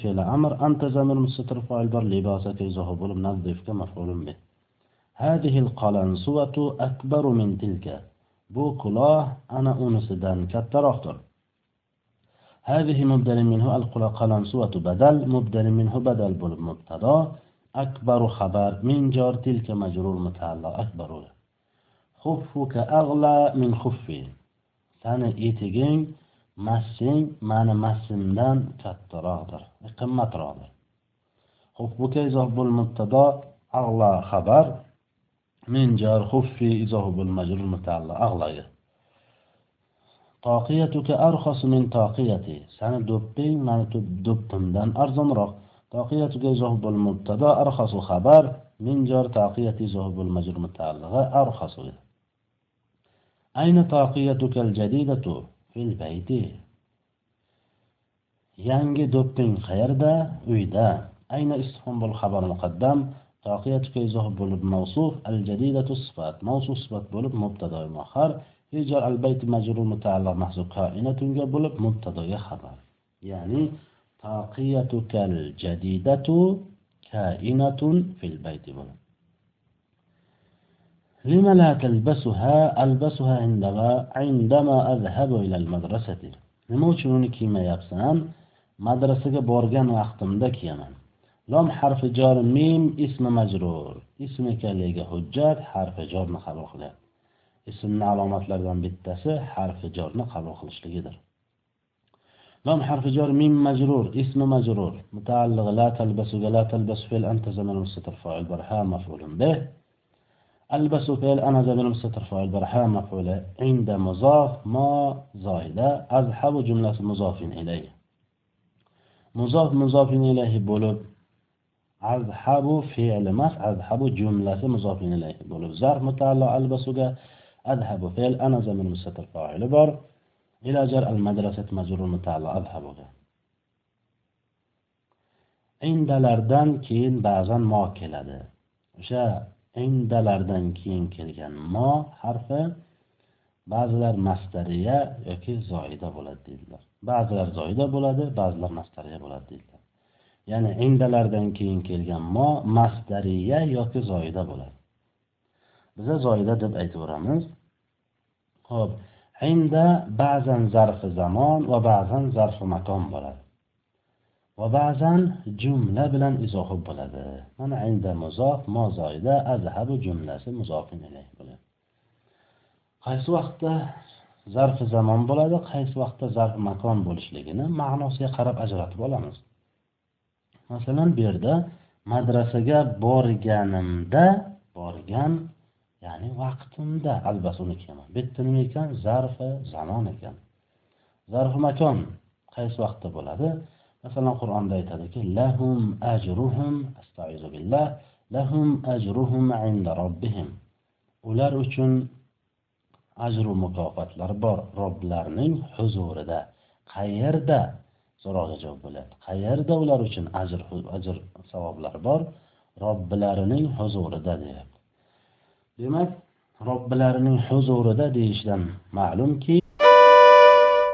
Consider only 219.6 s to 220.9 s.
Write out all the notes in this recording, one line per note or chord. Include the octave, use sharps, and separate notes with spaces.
B4 D5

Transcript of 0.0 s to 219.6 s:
فعل أمر أنت زمن مستتر فاعل بر لباسك يزهب نظفك مفعول به. هذه القلنسوة أكبر من تلك. بو كلاه أنا أنسدان كترختر هذه مبدل منه القل قلم سوة بدل مبدل منه بدل بالمبتدا أكبر خبر من جار تلك مجرور متعلق أكبر خفك أغلى من خفي سنة إيتيجين مسين معنى مسمدن كالتراغدر قمة راغدر خفك إضافة بالمبتدا أغلى خبر من جار خفي إضافة بالمجرور متعلق أغلى. Ag'laga toqiyatuka arxasu min toqiyati sani do'pping mani do'ppimdan arzonroq toqiyatuka izoh bo'l mubtado arxasu xabar min jar toqiyati izoh bo'l majrur mutalla arxasu ayna toqiyatukal jadidatu fil bayti yangi do'pping qayerda uyda ayna istifhom bo'l xabar muqaddam toqiyatuka izoh bo'lib mavsuf al jadidatu sifat mavsuf sifat bo'lib mubtado muaxar hijar al bayt majrur mutaalliq mahzuf kainatunga bo'lib mubtadoga xabar ya'ni toqiyatukal jadidatu kainatun fil bayti bo'lib لم لا تلبسها ألبسها عندما عندما أذهب إلى المدرسة nima uchun uni kiymayapsan madrasaga borgan vaqtimda kiyaman lom harfi jor mim ismi majrur ism ekanligiga hujjat harfi jorni qabul qilyapti ismni alomatlaridan bittasi harfi jorni qabul qilishligidir لام حرف جر ميم مجرور اسم مجرور متعلق لا تلبس لا تلبس في أنت زمن مستتر فاعل برها مفعول به البس فعل أنا زمن مستتر فاعل برها مفعول عند مضاف ما زائدة أذهب جملة مضاف إليه مضاف مضاف إليه بولب أذهب فعل مس أذهب جملة مضاف إليه بولب ظرف متعلق البسوga أذهب فعل أنا زمن مستتر فاعل بار إلى جر المدرسة مجرور متعلق أذهبga indalardan keyin ba'zan mo keladi o'sha indalardan keyin kelgan mo harfi ba'zilar mastariya yoki zoida bo'ladi deydilar ba'zilar zoida bo'ladi ba'zilar mastariya bo'ladi deydilar ya'ni indalardan keyin kelgan mo mastariya yoki zoida bo'ladi biza zoida deb aytaveramiz ho'p inda ba'zan zarfi zamon va ba'zan zarfi makon bo'ladi. Va ba'zan jumla bilan izohi bo'ladi. Mana inda muzof mozoida azhabu jumlasi muzofin ilayh bo'ladi. Qaysi vaqtda zarfi zamon bo'ladi qaysi vaqtda zarf makon bo'lishligini ma'nosiga qarab ajratib olamiz. Masalan bu yerda madrasaga borganimda borgan ya'ni vaqtimda. Albatta uni bitta nima ekan zarfi zamon ekan. Zarfi makon qaysi vaqtda bo'ladi? Masalan qur'onda aytadiki lahum ajruhum astaizu billah lahum ajruhum inda robbihim. Ular uchun ajru mukofotlar bor robblarining huzurida. Qayerda? So'roqga javob bo'ladi qayerda ular uchun ajr ajr savoblar bor? Robbilarining huzurida deyapti. Demak robbilarining huzurida deyishdan ma'lumki